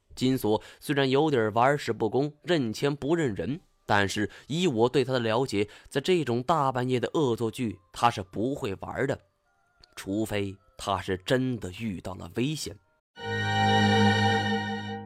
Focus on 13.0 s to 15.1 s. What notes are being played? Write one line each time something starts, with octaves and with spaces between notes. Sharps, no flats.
G#1 G#2 A#4 G5 F#6 A#6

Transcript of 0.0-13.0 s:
金锁虽然有点玩世不恭、认钱不认人，但是以我对他的了解，在这种大半夜的恶作剧，他是不会玩的，除非他是真的遇到了危险。